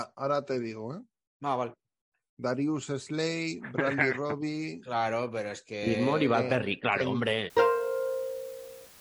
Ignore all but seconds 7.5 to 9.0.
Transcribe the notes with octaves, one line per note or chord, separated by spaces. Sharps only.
A#4 C5 F5